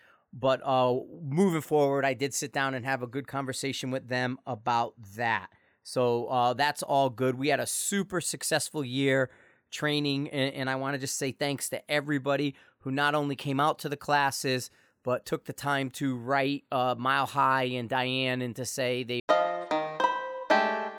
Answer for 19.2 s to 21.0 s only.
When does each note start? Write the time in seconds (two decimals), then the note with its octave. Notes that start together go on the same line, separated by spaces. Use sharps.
19.29 F3 D#5 F5
19.71 D#3
20.00 C5 B5
20.50 G#3 A3 D4 G4